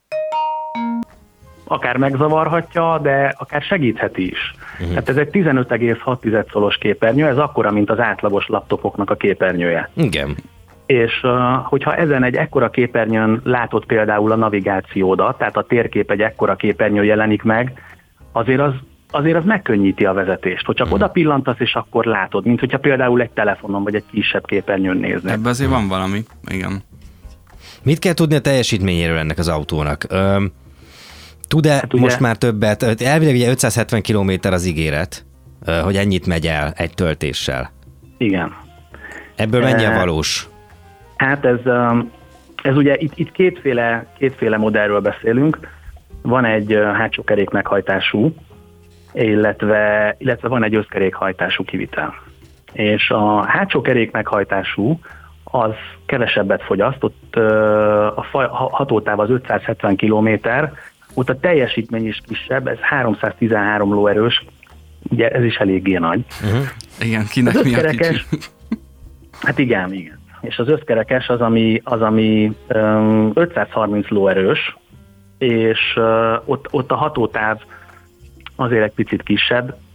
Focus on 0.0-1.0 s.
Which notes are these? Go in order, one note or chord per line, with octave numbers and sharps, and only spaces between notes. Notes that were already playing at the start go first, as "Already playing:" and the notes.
D#5
A#5
A#3